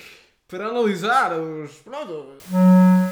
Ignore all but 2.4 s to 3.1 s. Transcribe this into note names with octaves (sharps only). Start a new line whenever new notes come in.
F#3